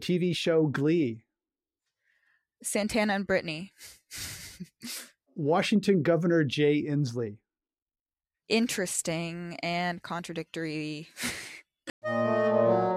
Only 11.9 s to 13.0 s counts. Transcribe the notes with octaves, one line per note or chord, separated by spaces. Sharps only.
A#2 D#5
A3
A#2
F#3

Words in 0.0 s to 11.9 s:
TV show Glee. Santana and Brittany. Washington Governor Jay Inslee. Interesting and contradictory.